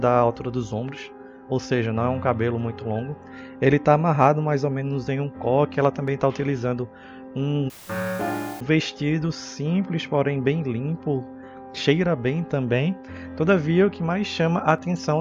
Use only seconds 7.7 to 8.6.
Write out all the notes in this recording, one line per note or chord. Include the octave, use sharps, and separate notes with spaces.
A2 F#3
A2 G#3 D4 F4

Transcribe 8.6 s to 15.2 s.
vestido simples, porém bem limpo, cheira bem também. Todavia, o que mais chama a atenção